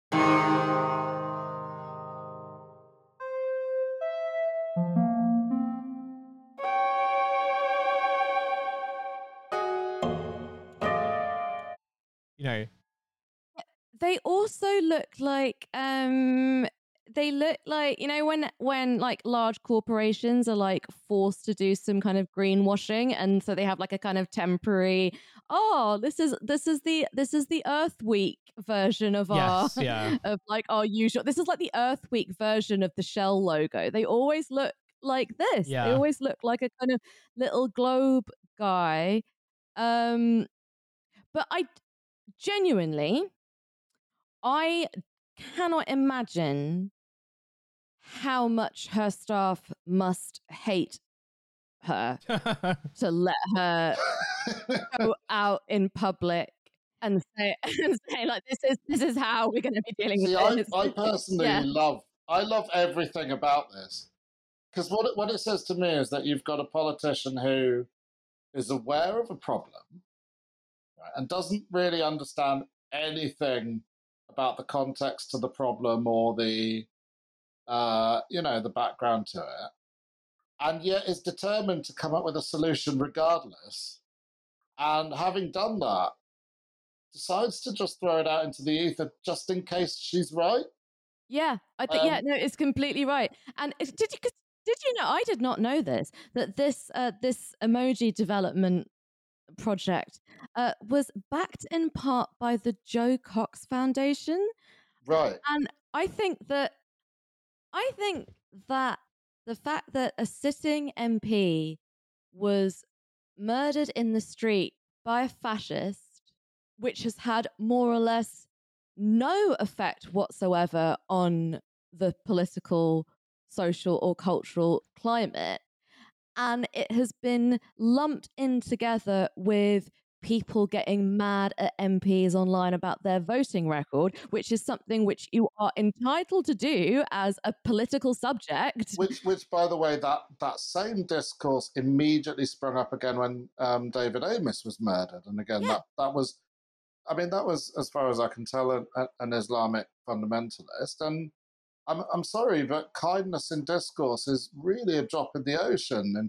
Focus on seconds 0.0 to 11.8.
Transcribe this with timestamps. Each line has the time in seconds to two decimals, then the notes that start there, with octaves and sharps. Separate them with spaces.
0.12 G#2 C3 D#3
3.20 C5
4.01 E5
4.76 F3
4.96 A#3
5.50 C4
6.59 C#5 G5
9.52 F#4 G#4 D#5
10.03 A#1 F2 C6
10.82 F#2 A2 G#3 D5 D#5 F5 D#6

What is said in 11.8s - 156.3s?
you know they also look like um they look like you know when when like large corporations are like forced to do some kind of greenwashing and so they have like a kind of temporary oh this is this is the this is the earth week version of yes, our yeah. of like our usual this is like the earth week version of the shell logo they always look like this yeah. they always look like a kind of little globe guy um but i genuinely, I cannot imagine how much her staff must hate her to let her go out in public and say and say like this is this is how we're going to be dealing See, with this. I, I personally yeah. love I love everything about this because what it, what it says to me is that you've got a politician who is aware of a problem right, and doesn't really understand anything about the context to the problem or the uh, you know the background to it, and yet is determined to come up with a solution regardless. And having done that, decides to just throw it out into the ether just in case she's right. Yeah, I think um, yeah, no, it's completely right. And did you did you know? I did not know this that this uh, this emoji development project uh, was backed in part by the Jo Cox Foundation. Right. And I think that I think that the fact that a sitting MP was murdered in the street by a fascist, which has had more or less no effect whatsoever on the political, social, or cultural climate, and it has been lumped in together with people getting mad at MPs online about their voting record, which is something which you are entitled to do as a political subject. Which, which by the way, that, that same discourse immediately sprung up again when um, David Amess was murdered. And again, yeah. that, that was, I mean, that was, as far as I can tell, an, an Islamic fundamentalist. And I'm, I'm sorry, but kindness in discourse is really a drop in the ocean in